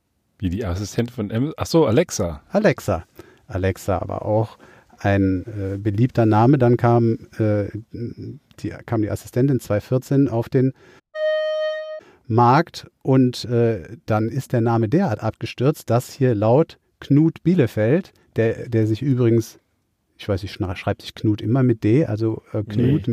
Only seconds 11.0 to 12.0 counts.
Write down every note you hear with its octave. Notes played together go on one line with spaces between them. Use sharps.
D#5